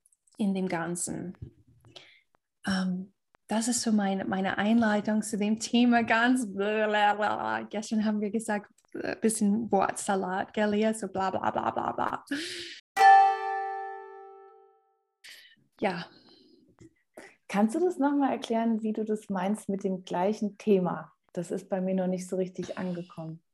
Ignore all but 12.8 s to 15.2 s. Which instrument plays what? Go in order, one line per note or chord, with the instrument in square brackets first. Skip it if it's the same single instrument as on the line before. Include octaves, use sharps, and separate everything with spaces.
[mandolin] G4 A4 A5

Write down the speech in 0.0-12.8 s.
in dem Ganzen. Ähm, das ist so meine, meine Einleitung zu dem Thema ganz blablabla. Gestern haben wir gesagt, ein äh, bisschen Wortsalat, gell, so bla bla bla bla bla.